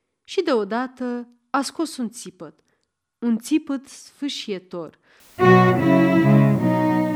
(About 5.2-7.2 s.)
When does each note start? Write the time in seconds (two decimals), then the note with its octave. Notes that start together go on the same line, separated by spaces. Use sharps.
5.40 B2 F#3 F#4
5.80 C#3 F#3 E4
6.20 C#3 G#3
6.59 B2 F#3 D#4